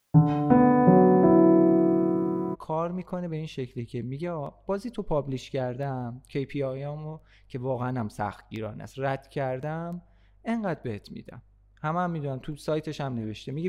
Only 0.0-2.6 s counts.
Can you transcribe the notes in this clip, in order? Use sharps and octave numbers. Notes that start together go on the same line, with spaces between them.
D3
B3
F#3
E4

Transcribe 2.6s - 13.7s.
کار می‌کنه به این شکلی که میگه بازی تو publish کردم KPI هامو که واقعا هم سخت گیران است. رد کردم انقدر بهت میدم. همه هم می‌دونم تو سایتش هم نوشته. میگه